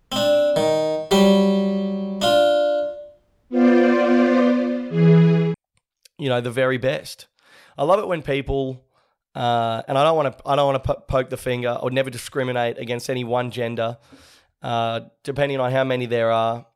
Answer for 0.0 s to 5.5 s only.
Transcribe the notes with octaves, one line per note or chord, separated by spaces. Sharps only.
C4 D4
D#3
F#3 G3 G4
D4 F4
B3 F4 C5 D5
E3 G#4